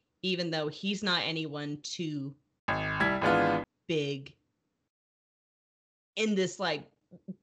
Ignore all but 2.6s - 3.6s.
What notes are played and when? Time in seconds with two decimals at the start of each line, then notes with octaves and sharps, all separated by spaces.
2.68 G#1
3.00 C2 G3 E4 G#6 B6
3.21 G#1 E3 G#3 B3 D4 F4